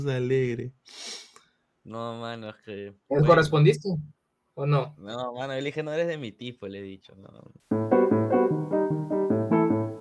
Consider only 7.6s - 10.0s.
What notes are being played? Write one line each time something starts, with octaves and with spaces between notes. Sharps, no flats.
A2
G3 B3 F#4 C5
A2
G3 B3 F#4 C5
D#3
G3 D#4
D#3
G3 D#4
A2
E3 A3 E4 A4
A2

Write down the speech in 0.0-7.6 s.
Alegre. No, mano, es que. ¿Les bueno, correspondiste? ¿O no? No, mano, yo le dije, no eres de mi tipo, le he dicho. No,